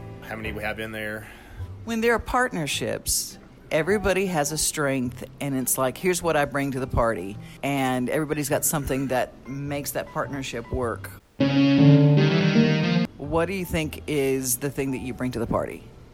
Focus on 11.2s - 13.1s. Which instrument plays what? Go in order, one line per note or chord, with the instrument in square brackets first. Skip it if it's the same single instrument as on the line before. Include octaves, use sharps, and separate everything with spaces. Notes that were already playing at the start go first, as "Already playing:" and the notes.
[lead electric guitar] C#3 [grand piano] C#4
[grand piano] D3
[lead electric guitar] D#3 [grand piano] G3
[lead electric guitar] E3
D#3
[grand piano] A#3
[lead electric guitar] F3